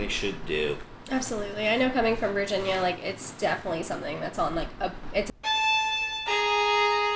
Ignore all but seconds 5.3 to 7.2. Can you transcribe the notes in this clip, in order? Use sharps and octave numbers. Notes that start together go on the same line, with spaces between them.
A5
G#4 A#5